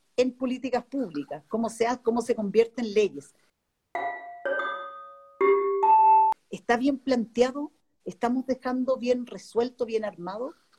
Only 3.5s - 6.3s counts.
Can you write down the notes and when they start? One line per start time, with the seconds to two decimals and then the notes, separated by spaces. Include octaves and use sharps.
3.95 F5
4.45 C#5
4.59 D#6
5.41 G4
5.83 A5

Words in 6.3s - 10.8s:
¿Está bien planteado? ¿Estamos dejando bien resuelto, bien armado